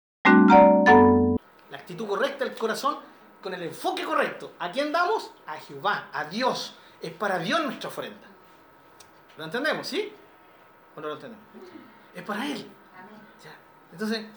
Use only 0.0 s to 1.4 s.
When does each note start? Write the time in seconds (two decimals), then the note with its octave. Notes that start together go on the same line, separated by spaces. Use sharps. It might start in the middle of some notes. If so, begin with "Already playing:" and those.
0.25 G3 A3 C4 D4 F#4
0.48 D5 F#5 A#5 F6
0.86 F#2 B3 A4 F#5 B5 A6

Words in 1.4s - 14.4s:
La actitud correcta del corazón con el enfoque correcto. ¿A quién damos? A Jehová, a Dios. Es para Dios nuestra ofrenda. ¿Lo entendemos? ¿Sí? ¿O no lo entendemos? Es para Él. Ya. Entonces,